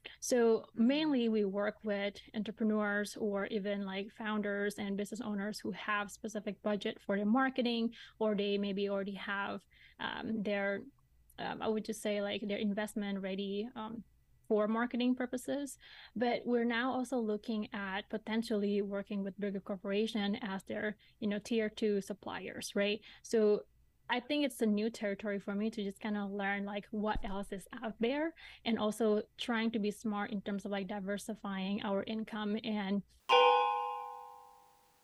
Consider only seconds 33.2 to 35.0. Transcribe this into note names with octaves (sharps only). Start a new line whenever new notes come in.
B4 G5 G#5 A#5 C6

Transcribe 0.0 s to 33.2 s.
So mainly we work with entrepreneurs or even like founders and business owners who have specific budget for their marketing or they maybe already have um, their um, I would just say like their investment ready um, for marketing purposes but we're now also looking at potentially working with bigger corporation as their you know tier two suppliers right so I think it's a new territory for me to just kind of learn like what else is out there and also trying to be smart in terms of like diversifying our income and